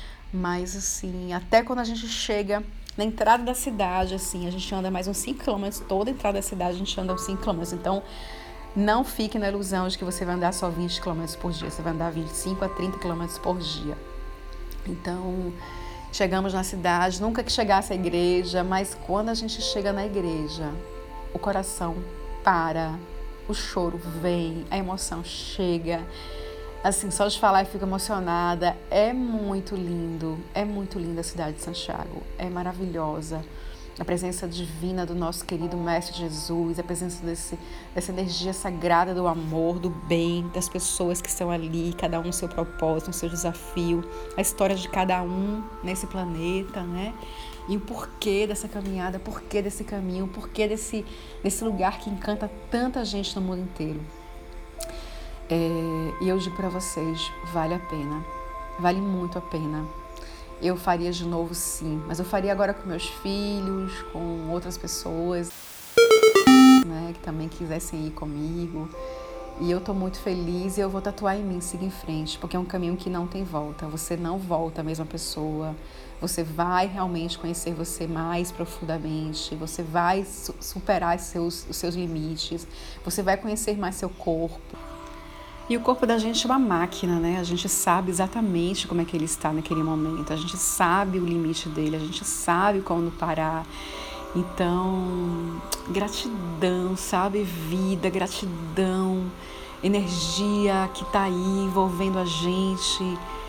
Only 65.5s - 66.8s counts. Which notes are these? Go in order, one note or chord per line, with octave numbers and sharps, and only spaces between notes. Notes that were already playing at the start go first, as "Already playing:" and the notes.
A#4
A4
A4
G4
C4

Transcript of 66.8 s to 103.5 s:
né, que também quisessem ir comigo. E eu tô muito feliz e eu vou tatuar em mim, seguir em frente, porque é um caminho que não tem volta. Você não volta a mesma pessoa. Você vai realmente conhecer você mais profundamente. Você vai superar seus, os seus limites. Você vai conhecer mais seu corpo. E o corpo da gente é uma máquina, né? A gente sabe exatamente como é que ele está naquele momento, a gente sabe o limite dele, a gente sabe quando parar. Então, gratidão, sabe? Vida, gratidão, energia que está aí envolvendo a gente.